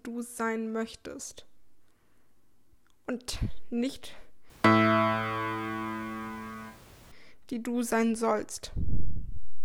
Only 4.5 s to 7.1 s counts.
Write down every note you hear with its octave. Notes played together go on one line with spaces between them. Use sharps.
A2 E5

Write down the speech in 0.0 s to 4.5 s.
du sein möchtest. Und nicht